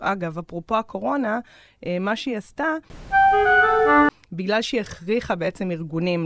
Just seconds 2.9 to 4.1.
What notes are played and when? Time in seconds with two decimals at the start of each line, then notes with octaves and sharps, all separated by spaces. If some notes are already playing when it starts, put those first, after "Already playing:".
3.12 G5
3.32 G#4
3.45 F#5
3.62 A4
3.86 D4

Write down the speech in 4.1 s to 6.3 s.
בגלל שהיא הכריחה בעצם ארגונים